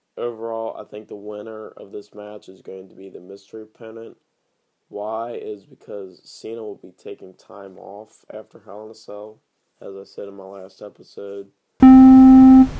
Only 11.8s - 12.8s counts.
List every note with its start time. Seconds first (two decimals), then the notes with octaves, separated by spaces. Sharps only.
11.82 C4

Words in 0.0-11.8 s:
overall, I think the winner of this match is going to be the mystery opponent. Why is because Cena will be taking time off after Hell in a Cell. As I said in my last episode,